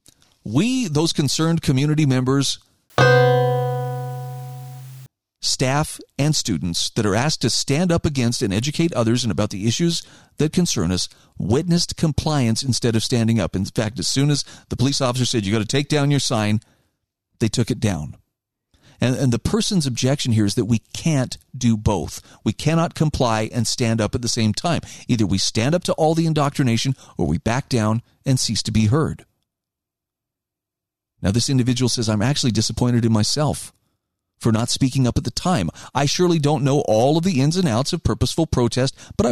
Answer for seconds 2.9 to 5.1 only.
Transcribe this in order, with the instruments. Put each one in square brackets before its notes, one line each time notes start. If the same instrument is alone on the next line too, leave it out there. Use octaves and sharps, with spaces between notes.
[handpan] C3 [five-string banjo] B3 C5